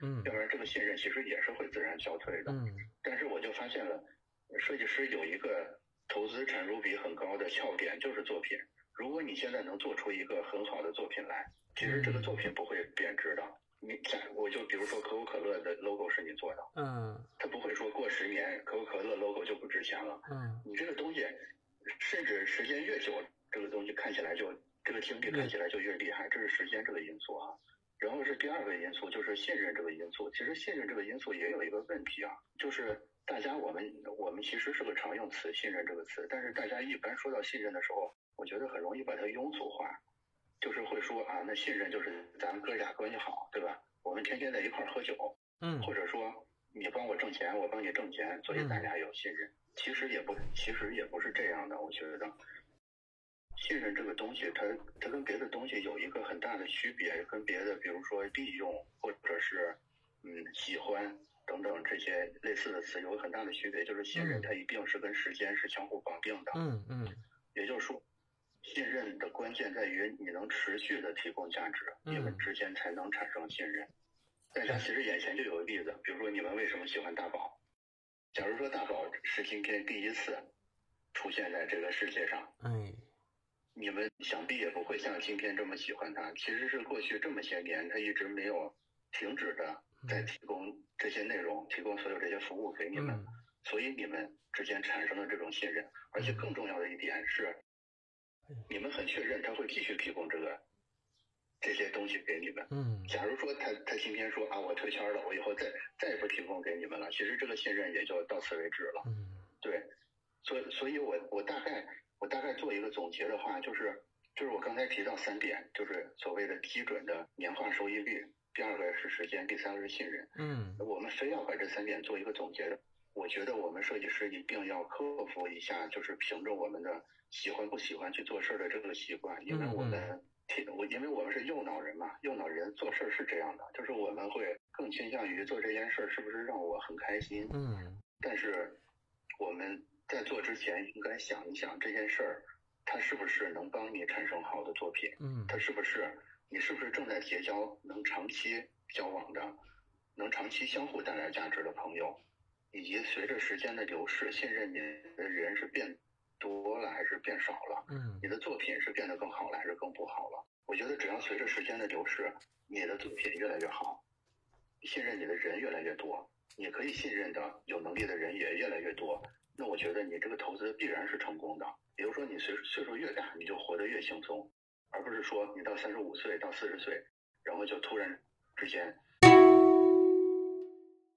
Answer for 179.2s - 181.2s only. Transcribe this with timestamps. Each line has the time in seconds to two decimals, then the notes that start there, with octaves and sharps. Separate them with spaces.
179.23 E4 F#4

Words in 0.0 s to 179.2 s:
嗯要不然这个信任其实也是会自然消退的。嗯但是我就发现了，设计师有一个投资产出比很高的窍点，就是作品。如果你现在能做出一个很好的作品来，其实这个作品不会贬值的。你假我就比如说可口可乐的 logo 是你做的，嗯它不会说过十年可口可乐 logo 就不值钱了。嗯你这个东西，甚至时间越久，这个东西看起来就这个经历看起来就越厉害，这是时间这个因素啊。然后是第二个因素，就是信任这个因素。其实信任这个因素也有一个问题啊，就是大家我们我们其实是个常用词“信任”这个词，但是大家一般说到信任的时候，我觉得很容易把它庸俗化，就是会说啊，那信任就是咱们哥俩关系好，对吧？我们天天在一块儿喝酒，嗯或者说你帮我挣钱，我帮你挣钱，所以咱俩有信任。其实也不，其实也不是这样的。我觉得，信任这个东西，它它跟别的东西有一个很大的区别，跟别的比如说利用或者是嗯喜欢等等这些类似的词有很大的区别。就是信任，嗯它一定是跟时间是相互绑定的。嗯嗯也就是说，信任的关键在于你能持续的提供价值，嗯你们之间才能产生信任。大家其实眼前就有个例子，比如说你们为什么喜欢大宝？假如说大宝是今天第一次出现在这个世界上，哎你们想必也不会像今天这么喜欢他。其实是过去这么些年，他一直没有停止的在提供这些内容，提供所有这些服务给你们。嗯所以你们之间产生了这种信任，而且更重要的一点是，你们很确认他会继续提供这个这些东西给你们。嗯假如说他他今天说啊我退圈了，我以后再再也不提供给你们了，其实这个信任也就到此为止了。嗯对，所以所以我我大概我大概做一个总结的话，就是就是我刚才提到三点，就是所谓的基准的年化收益率，第二个是时间，第三个是信任。嗯。我们非要把这三点做一个总结的，我觉得我们设计师一定要克服一下，就是凭着我们的喜欢不喜欢去做事儿的这个习惯，因为我们挺我因为我们是右脑人嘛，右脑人做事儿是这样的，就是我们会更倾向于做这件事儿是不是让我很开心，嗯。但是我们在做之前应该想一想这件事儿，它是不是能帮你产生好的作品。嗯它是不是你是不是正在结交能长期交往的、能长期相互带来价值的朋友，以及随着时间的流逝，信任你的人是变多了还是变少了？嗯你的作品是变得更好了还是更不好了？我觉得只要随着时间的流逝，你的作品越来越好，信任你的人越来越多，你可以信任的有能力的人也越来越多，那我觉得你这个投资必然是成功的。比如说你岁岁数越大，你就活得越轻松，而不是说你到三十五岁到四十岁，然后就突然之间